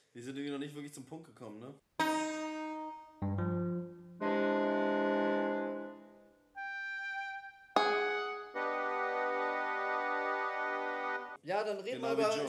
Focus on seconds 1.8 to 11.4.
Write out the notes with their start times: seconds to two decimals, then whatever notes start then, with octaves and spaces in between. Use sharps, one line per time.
2.00 D#4
3.22 G2
3.38 F3
4.21 C3 E3 G#3 D4
6.57 G5
7.76 G#4 F#5
8.55 B3 D4 G4 B4 D#5 F#5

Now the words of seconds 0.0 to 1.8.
Wir sind irgendwie noch nicht wirklich zum Punkt gekommen, ne?